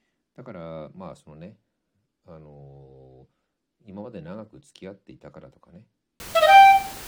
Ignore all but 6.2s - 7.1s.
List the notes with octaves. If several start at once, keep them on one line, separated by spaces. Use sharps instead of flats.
E5
D#5
G5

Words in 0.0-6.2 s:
だからまあそのねあの今まで長く付き合っていたからとかね